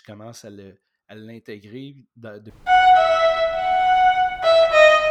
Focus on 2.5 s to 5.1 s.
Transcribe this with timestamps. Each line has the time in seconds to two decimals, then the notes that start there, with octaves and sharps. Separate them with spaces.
2.68 F#5
2.97 E5
3.56 F#5
4.43 E5
4.73 D#5